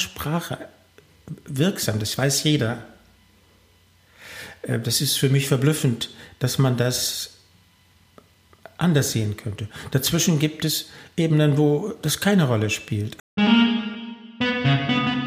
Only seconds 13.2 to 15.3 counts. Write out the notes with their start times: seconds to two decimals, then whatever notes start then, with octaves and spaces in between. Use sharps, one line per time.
13.38 G#3
13.47 A#3
14.41 B3
14.65 C#3
14.89 B3
15.07 B3